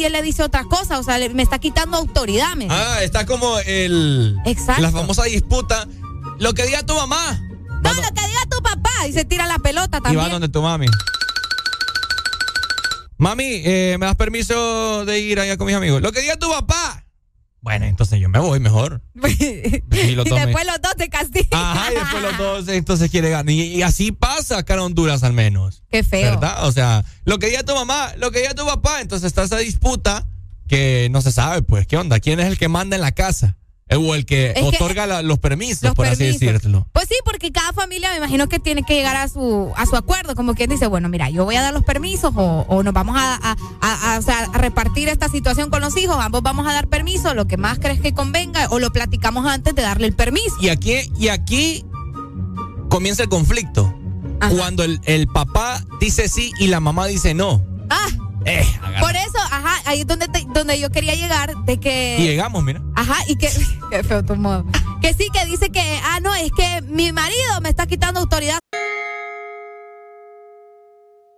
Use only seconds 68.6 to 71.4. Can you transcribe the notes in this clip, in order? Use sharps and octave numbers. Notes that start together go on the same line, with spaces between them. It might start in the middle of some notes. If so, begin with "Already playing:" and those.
G#4 F5 G#6 C7 C#7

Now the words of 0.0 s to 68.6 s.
él le dice otra cosa. O sea, le- me está quitando autoridad. ¿me Ah, está como el... Exacto. La famosa disputa. Lo que diga tu mamá. No, lo que diga tu papá y se tira la pelota Y también. va donde tu mami. Mami, eh, ¿me das permiso de ir allá con mis amigos? Lo que diga tu papá. Bueno, entonces yo me voy mejor. Y después los dos te castigan. Ajá, y después los dos entonces quiere ganar. Y, y así pasa acá en Honduras al menos. Qué feo. ¿Verdad? O sea, lo que diga tu mamá, lo que diga tu papá. Entonces está esa disputa que no se sabe, pues, ¿qué onda? ¿Quién es el que manda en la casa? O el que Es que- otorga la- los permisos, Los por así decirlo. Pues sí, porque cada familia me imagino que tiene que llegar a su a su acuerdo, como quien dice, bueno, mira, yo voy a dar los permisos o, o nos vamos a, a- a- a- o sea, a repartir esta situación con los hijos, ambos vamos a dar permiso, lo que más crees que convenga o lo platicamos antes de darle el permiso. Y aquí, y aquí comienza el conflicto. Cuando el, el papá dice sí y la mamá dice no. Ah, Eh, por eso, ajá, ahí es donde te- donde yo quería llegar de que Y llegamos, mira. Ajá, y que. Qué feo tu modo. Que sí, que dice que, ah, no, es que mi marido me está quitando autoridad